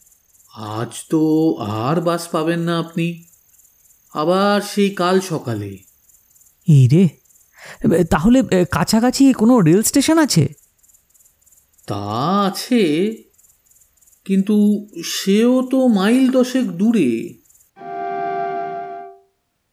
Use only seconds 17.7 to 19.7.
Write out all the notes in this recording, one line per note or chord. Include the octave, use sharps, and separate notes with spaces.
G4 F5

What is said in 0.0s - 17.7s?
আজ তো আর বাস পাবেন না আপনি। আবার সেই কাল সকালে। এই রে তাহলে কাছাকাছি কোনো রেল স্টেশন আছে? তা আছে কিন্তু সেও তো মাইল দশেক দূরে।